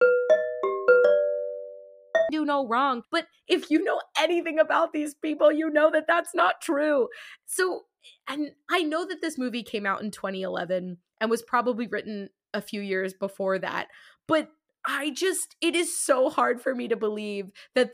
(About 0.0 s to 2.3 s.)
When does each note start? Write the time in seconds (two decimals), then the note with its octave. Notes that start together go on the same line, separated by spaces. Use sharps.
0.01 B4
0.30 D#5
0.63 G4
0.88 B4
1.04 D5
2.15 E5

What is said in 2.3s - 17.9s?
do no wrong. But if you know anything about these people, you know that that's not true. So, and I know that this movie came out in 2011 and was probably written a few years before that. But I just, it is so hard for me to believe that